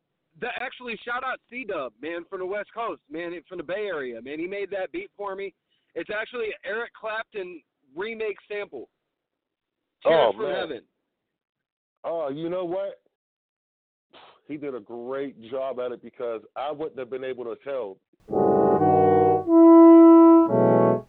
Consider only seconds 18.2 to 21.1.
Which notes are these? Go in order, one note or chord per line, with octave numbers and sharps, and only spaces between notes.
F#1 D2 A2 G3 G#3 F#4
G2 D#3 F#4
E4
B2 E3 F#3 G#3 A3 C#4